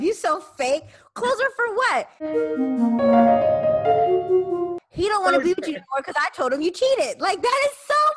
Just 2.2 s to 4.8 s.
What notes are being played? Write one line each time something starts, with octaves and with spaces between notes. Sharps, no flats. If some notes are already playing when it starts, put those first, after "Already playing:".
Already playing: D#4
A#4
C4
A#3
A#3 C#5
F5
D#5
D#5
D#5
A4 F5
F#4
F#4
F4